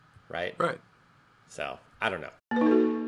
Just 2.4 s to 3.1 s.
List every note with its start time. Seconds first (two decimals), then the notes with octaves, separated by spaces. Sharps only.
2.51 A#3
2.56 B4
2.61 D#4
2.66 A4
2.71 F#4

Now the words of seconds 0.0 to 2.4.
right? Right. So I don't know.